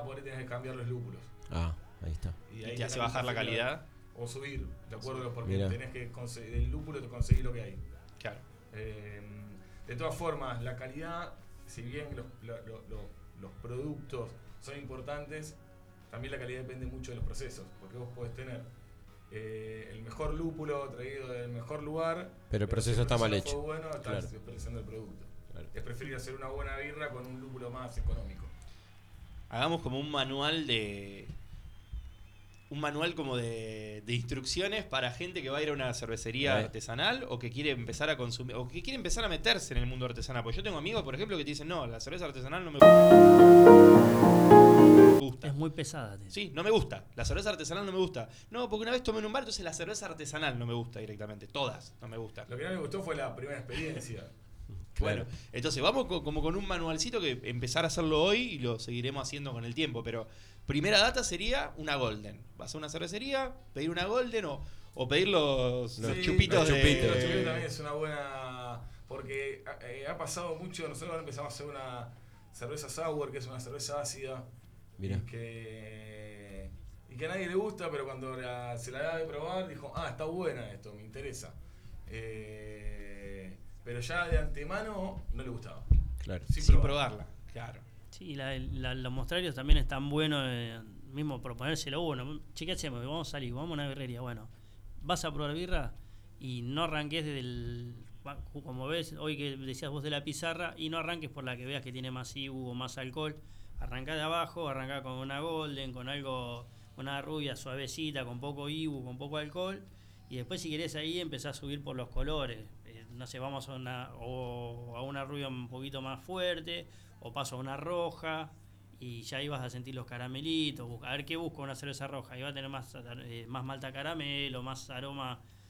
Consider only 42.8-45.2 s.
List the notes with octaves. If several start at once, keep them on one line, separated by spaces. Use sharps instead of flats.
F3 D#5
G#2 F4
F3 F4
G#2 A#4
A#2
F3
A#2 G#4
A#2 D#4
G4